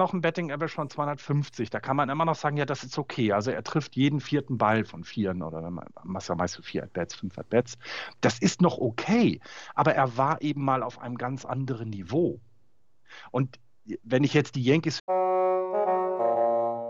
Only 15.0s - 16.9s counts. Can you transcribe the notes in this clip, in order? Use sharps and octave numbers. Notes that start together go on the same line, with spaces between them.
F#3
G#3
F#3
A#2
A#2